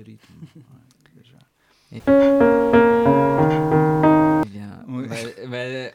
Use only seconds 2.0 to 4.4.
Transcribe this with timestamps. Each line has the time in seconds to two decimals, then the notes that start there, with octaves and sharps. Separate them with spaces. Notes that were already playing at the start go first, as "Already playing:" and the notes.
2.07 C#4
2.40 A#3
2.73 A#3
3.05 C#3
3.38 D#3
3.71 D#3
4.03 D#4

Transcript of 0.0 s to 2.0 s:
rythmes. ouais, déjà. Eh